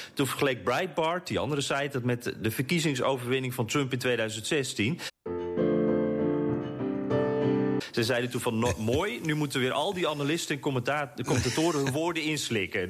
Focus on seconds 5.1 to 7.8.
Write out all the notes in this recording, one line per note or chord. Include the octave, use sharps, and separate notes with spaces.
F2 A4
D3 F3 A3 D4 C5
F2 C5
D3 F3 A3 D4
C2
C3 G3 D4
C2 A4 D5
C3 G3 D4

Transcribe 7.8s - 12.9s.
Ze zeiden toen van, mooi, nu moeten weer al die analisten en commentatoren hun woorden inslikken.